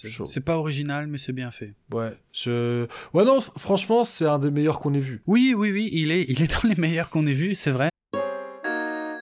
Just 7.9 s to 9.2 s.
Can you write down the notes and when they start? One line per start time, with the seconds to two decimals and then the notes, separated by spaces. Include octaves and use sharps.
8.13 G3 C4 G#4 C#5
8.64 A#3 D#4 F#4 G#6